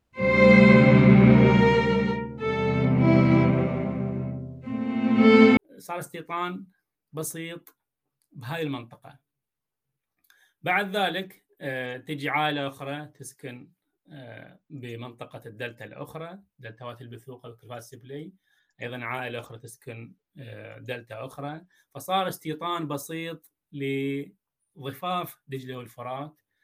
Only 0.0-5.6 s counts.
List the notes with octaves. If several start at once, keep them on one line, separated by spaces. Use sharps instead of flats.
D2 C3 G3 C5
A#4
E2 C3 G3 A4
E4
A#2 A3 C4
A4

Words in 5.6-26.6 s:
صار استيطان بسيط بهاي المنطقة. بعد ذلك آه، تجي عائلة أخرى تسكن آه، بمنطقة الدلتا الأخرى دلتاوات البثوق وال crevasse splay أيضا عائلة أخرى تسكن آه، دلتا أخرى. فصار استيطان بسيط لضفاف دجله والفرات.